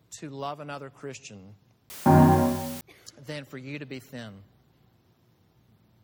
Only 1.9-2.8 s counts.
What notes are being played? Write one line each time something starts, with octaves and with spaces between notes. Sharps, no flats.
G1 F#2 D#3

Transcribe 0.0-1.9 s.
to love another Christian